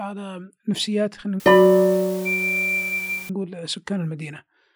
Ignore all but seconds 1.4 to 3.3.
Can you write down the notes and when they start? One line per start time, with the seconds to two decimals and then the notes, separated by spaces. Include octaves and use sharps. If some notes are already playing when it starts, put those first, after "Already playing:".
1.46 F#3 D5 B5
2.26 D7